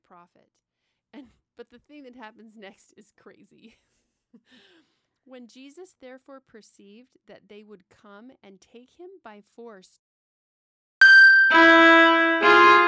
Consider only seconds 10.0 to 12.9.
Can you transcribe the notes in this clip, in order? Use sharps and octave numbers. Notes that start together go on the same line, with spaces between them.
G6
E4
F4 G#4